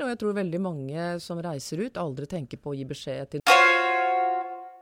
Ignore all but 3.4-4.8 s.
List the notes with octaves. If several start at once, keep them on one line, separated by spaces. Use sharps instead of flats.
F4 F#4 C5 C#5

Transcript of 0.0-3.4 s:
Og jeg tror veldig mange som reiser ut, aldri tenker på å gi beskjed til